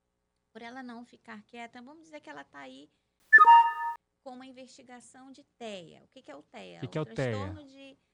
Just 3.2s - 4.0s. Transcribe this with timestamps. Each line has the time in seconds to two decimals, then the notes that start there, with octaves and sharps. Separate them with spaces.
3.33 A6
3.39 D#6
3.46 A#5